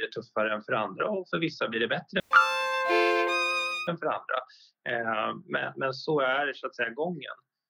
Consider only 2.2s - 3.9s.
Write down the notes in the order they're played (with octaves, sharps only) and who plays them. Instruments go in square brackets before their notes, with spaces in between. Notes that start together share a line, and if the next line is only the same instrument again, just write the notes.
[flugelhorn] C5 [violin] A5 [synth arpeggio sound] D6 E6 F6
[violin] F4 A4
D#6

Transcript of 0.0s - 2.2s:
det tuffare än för andra och för vissa blir det bättre